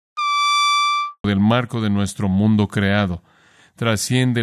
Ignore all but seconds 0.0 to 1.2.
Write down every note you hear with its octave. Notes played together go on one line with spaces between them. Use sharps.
D6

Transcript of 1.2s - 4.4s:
del marco de nuestro mundo creado. Trasciende